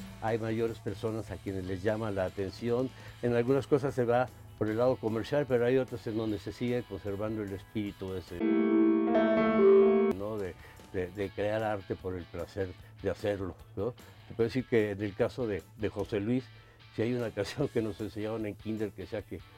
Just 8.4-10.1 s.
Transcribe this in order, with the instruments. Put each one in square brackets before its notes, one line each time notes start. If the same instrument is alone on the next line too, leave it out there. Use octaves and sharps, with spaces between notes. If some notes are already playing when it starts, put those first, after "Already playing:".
Already playing: [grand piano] G3 A3 A#3 [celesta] E4
[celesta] E4
[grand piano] A#3
[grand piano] A3 [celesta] E5
[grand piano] A3
[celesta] G4
[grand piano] A#3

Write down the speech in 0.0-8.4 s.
hay mayores personas a quienes les llama la atención. En algunas cosas se va por el lado comercial, pero hay otras en donde se sigue conservando el espíritu ese,